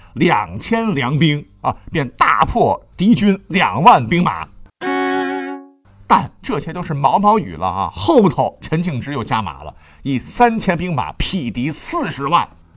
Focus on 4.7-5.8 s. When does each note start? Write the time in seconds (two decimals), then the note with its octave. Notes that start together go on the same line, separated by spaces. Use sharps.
4.81 C#4 F#4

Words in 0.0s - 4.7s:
两千良兵啊，便大破敌军两万兵马。